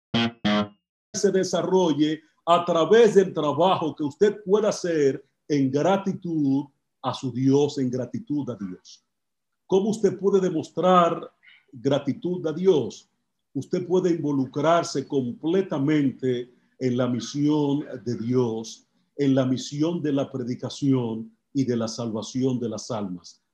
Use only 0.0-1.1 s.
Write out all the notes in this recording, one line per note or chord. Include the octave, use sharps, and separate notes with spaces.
A#2
G#2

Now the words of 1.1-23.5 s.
se desarrolle a través del trabajo que usted pueda hacer en gratitud a su Dios, en gratitud a Dios. ¿Cómo usted puede demostrar gratitud a Dios? Usted puede involucrarse completamente en la misión de Dios en la misión de la predicación y de la salvación de las almas.